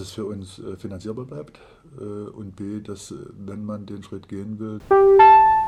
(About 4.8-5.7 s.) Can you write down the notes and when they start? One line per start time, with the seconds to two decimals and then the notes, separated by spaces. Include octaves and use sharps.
4.91 G4
5.19 A5